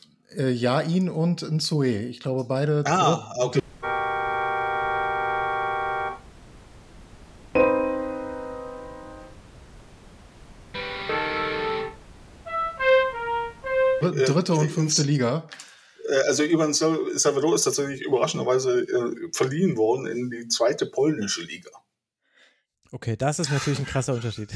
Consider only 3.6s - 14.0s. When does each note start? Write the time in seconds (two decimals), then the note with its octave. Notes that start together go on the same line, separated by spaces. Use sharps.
3.83 B2 G4 A#4 C#6
7.55 B3 C4 D#4 B4 C6 D#7
10.75 C#3 G3 B4
11.09 D#3 A4
12.46 E5
12.78 C5
13.12 A#4
13.63 C5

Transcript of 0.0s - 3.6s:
Äh, ja, ihn und Nzoe. Ich glaube, beide ah, okay.